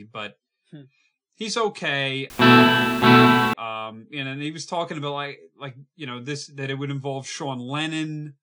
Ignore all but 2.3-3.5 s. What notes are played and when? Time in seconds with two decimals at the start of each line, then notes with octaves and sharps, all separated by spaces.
2.39 B2 A3 E4
3.02 B2 A3 E4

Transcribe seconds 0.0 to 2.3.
But Hmm. he's okay.